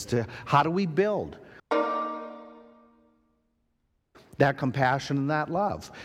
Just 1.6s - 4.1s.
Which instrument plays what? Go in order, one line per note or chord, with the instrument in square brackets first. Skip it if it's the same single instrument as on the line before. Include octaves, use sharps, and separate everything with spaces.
[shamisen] A#3 D#4 D5